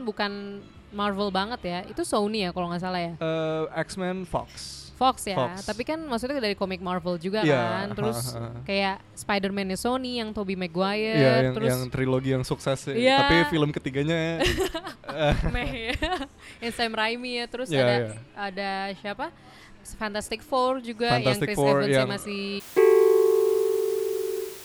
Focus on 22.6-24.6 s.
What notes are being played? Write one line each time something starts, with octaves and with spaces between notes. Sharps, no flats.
F#4 G4 A4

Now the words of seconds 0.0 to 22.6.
bukan Marvel banget ya. Itu Sony ya kalau nggak salah ya. Eh, X-Men Fox Fox ya, Fox. tapi kan maksudnya dari komik Marvel juga Iya, kan. Terus ha. kayak Spider-Man-nya Sony yang Tobey Maguire, Iya yang, terus yang trilogi yang sukses sih. Iya. Tapi film ketiganya meh ya. yang Sam Raimi ya, terus Iya, ada iya. ada siapa? Fantastic Four juga Fantastic yang Chris Four Evans yang- masih